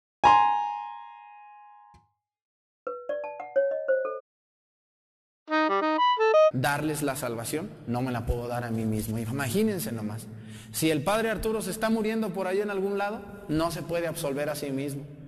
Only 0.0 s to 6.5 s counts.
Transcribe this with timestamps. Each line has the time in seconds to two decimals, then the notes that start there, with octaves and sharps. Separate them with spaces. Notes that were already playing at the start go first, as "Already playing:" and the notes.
0.24 G#5 A#5 C6
2.87 B4
3.09 D5
3.24 A5
3.40 F#5
3.56 C#5
3.71 D#5
3.88 C5
4.05 A4
5.50 D#4
5.69 G3
5.81 D#4
5.98 B5
6.19 A4
6.34 D#5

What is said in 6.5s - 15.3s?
darles la salvación, no me la puedo dar a mí mismo. Imagínense nomás. Si el padre Arturo se está muriendo por ahí en algún lado, no se puede absolver a sí mismo,